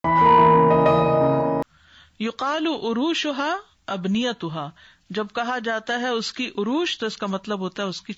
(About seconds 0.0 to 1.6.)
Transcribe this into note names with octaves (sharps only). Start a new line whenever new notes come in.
E3 B5
A#3 A#5
E3
C#3
E3 D#5
E3 D#5
C#3
C#3
C#3